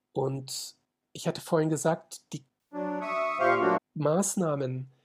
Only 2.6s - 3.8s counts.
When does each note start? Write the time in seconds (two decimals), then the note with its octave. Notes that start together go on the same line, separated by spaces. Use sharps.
2.74 F#3 D4
3.01 E5 C#6 D#6
3.40 A#2 G4 C5 F5 C#6
3.61 F#3 A3 A#3 D4 F#4